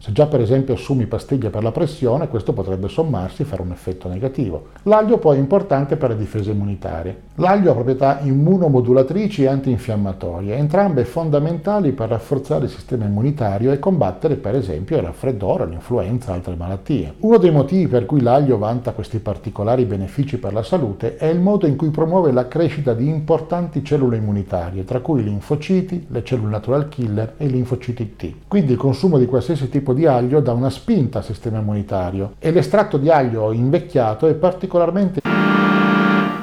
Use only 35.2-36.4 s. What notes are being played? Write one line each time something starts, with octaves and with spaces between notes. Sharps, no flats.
E3 G3 A3 A#3 D4 F4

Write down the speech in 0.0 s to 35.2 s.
Se già per esempio assumi pastiglie per la pressione, questo potrebbe sommarsi e fare un effetto negativo. L'aglio poi è importante per le difese immunitarie. L'aglio ha proprietà immunomodulatrici e antinfiammatorie, entrambe fondamentali per rafforzare il sistema immunitario e combattere per esempio il raffreddore, l'influenza e altre malattie. Uno dei motivi per cui l'aglio vanta questi particolari benefici per la salute è il modo in cui promuove la crescita di importanti cellule immunitarie, tra cui i linfociti, le cellule natural killer e i linfociti T. Quindi il consumo di qualsiasi tipo di aglio dà una spinta al sistema immunitario e l'estratto di aglio invecchiato è particolarmente